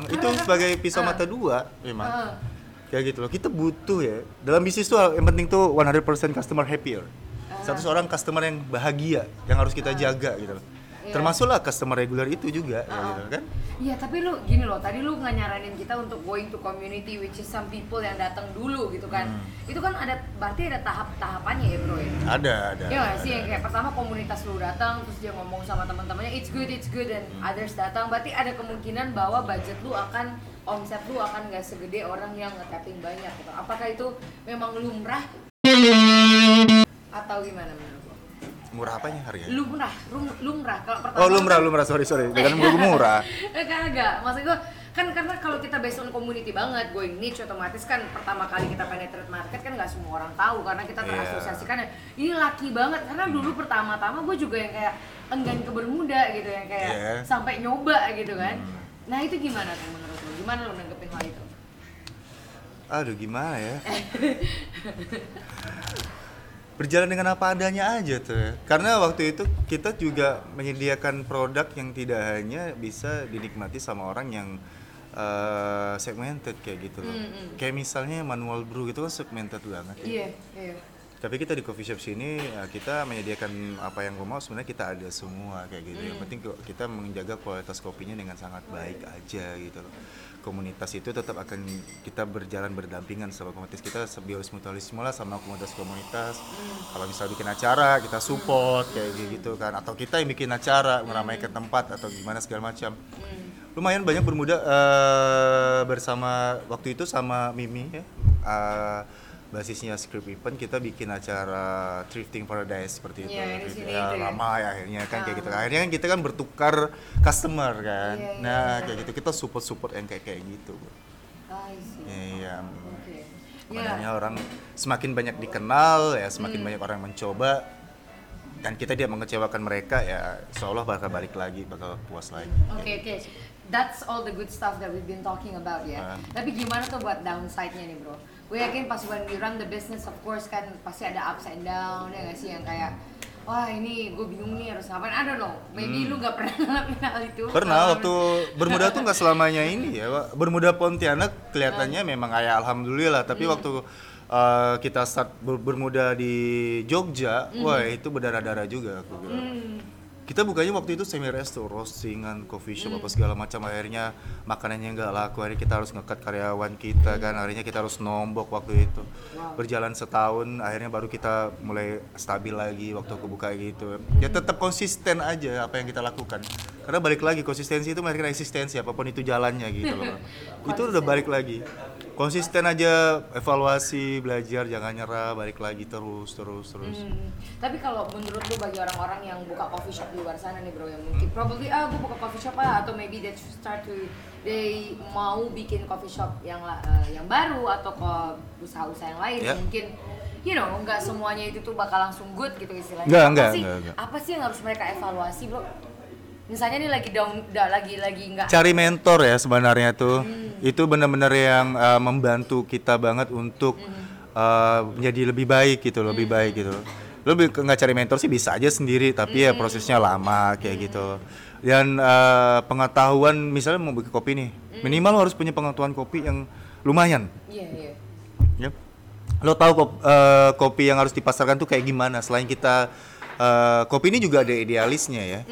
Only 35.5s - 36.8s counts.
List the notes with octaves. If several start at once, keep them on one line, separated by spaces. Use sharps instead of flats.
C4
B3
A#3
A3
A3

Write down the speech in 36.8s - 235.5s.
atau gimana menurut lu? Murah apanya harganya? Lumrah, lumrah. Kalau pertama Oh lumrah, lumrah, sorry, sorry. Jangan gue murah. Eh kagak, maksud gue kan karena kalau kita based on community banget, going niche otomatis kan pertama kali kita penetrate market kan nggak semua orang tahu karena kita Iya. terasosiasikan ya, ini laki banget karena dulu pertama-tama gue juga yang kayak enggan ke Bermuda gitu yang kayak Iya. sampai nyoba gitu kan. Hmm. Nah itu gimana tuh menurut lo? Gimana lo nanggepin hal itu? Aduh gimana ya? Berjalan dengan apa adanya aja tuh ya. Karena waktu itu kita juga menyediakan produk yang tidak hanya bisa dinikmati sama orang yang eh, segmented kayak gitu loh. Mm, mm. Kayak misalnya manual brew gitu kan segmented banget. ya. Iya, iya. Tapi kita di coffee shop sini ya, kita menyediakan apa yang gue mau sebenarnya kita ada semua kayak gitu. Yang Hmm. penting kita menjaga kualitas kopinya dengan sangat baik aja gitu loh. Komunitas itu tetap akan kita berjalan berdampingan sama komunitas kita sebios mutualisme lah sama komunitas-komunitas. Kalau misalnya bikin acara kita support kayak gitu kan atau kita yang bikin acara meramaikan tempat atau gimana segala macam. Lumayan banyak bermuda eh, bersama waktu itu sama Mimi ya. eh, basisnya script event kita bikin acara thrifting paradise seperti itu sini ya, ya. lama ya akhirnya kan kayak Ah. gitu akhirnya kan kita kan bertukar customer kan Iya, iya, nah iya. kayak gitu kita support support yang kayak kayak gitu see. iya Oke. Sebenarnya orang semakin banyak dikenal ya, semakin banyak orang mencoba dan kita tidak mengecewakan mereka ya, insya Allah bakal balik lagi, bakal puas lagi. Oke oke, that's all the good stuff that we've been talking about ya. Ah. Tapi gimana tuh buat downside-nya nih bro? Gue yakin pas when we run the business, of course kan pasti ada ups and down ya nggak sih yang kayak wah ini gue bingung nih harus ngapain. I don't know, maybe lu nggak pernah ngalamin hal itu. Hmm. Pernah waktu bermuda tuh nggak selamanya ini ya, Pak. Bermuda Pontianak kelihatannya memang kayak alhamdulillah, tapi waktu uh, kita start ber- bermuda di Jogja, wah itu berdarah-darah juga aku bilang. Kita bukanya waktu itu semi resto, roastingan, coffee shop apa segala macam. Akhirnya makanannya nggak laku. Akhirnya kita harus ngekat karyawan kita kan. Akhirnya kita harus nombok waktu itu. Berjalan setahun, akhirnya baru kita mulai stabil lagi waktu aku buka gitu. Ya tetap konsisten aja apa yang kita lakukan. Karena balik lagi konsistensi itu melahirkan eksistensi apa pun itu jalannya gitu loh. itu udah balik lagi. Konsisten aja evaluasi, belajar, jangan nyerah, balik lagi terus terus terus. Hmm. Tapi kalau menurut lu bagi orang-orang yang buka coffee shop di luar sana nih bro yang mungkin probably ah gue buka coffee shop ah atau maybe they start to they mau bikin coffee shop yang eh, yang baru atau ke usaha-usaha yang lain Ya. mungkin you know nggak semuanya itu tuh bakal langsung good gitu istilahnya. Nggak, apa nggak, sih nggak, nggak. apa sih yang harus mereka evaluasi bro? Misalnya nih lagi down, da- lagi lagi nggak cari mentor ya sebenarnya tuh itu benar-benar yang uh, membantu kita banget untuk uh, menjadi lebih baik gitu lebih baik gitu. Lo nggak cari mentor sih bisa aja sendiri tapi ya prosesnya lama kayak gitu. Dan uh, pengetahuan misalnya mau bikin kopi nih minimal lo harus punya pengetahuan kopi yang lumayan. Iya iya. ya. Lo tahu kop- eh, kopi yang harus dipasarkan tuh kayak gimana? Selain kita eh, kopi ini juga ada idealisnya ya.